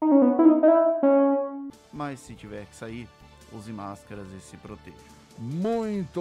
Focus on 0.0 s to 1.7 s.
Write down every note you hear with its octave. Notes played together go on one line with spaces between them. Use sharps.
D#4
C#4
B3
E4
D#4
D#4
E4
C#4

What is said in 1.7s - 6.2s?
Mas se tiver que sair, use máscaras e se proteja. Muito